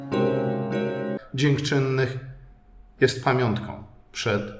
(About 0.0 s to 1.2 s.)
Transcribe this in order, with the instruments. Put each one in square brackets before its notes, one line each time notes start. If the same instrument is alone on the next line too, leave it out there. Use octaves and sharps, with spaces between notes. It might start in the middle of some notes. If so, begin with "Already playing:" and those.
Already playing: [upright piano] C#3 [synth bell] C#5
[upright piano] C3 [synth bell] G#3 D#4 F#4 A#4 C#5
[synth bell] G#3 D#4 F#4 A#4 C#5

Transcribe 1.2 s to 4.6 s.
dziękczynnych jest pamiątką przed